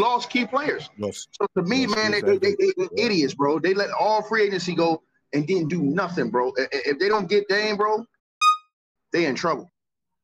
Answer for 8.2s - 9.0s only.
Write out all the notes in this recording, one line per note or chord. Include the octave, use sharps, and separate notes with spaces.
D#6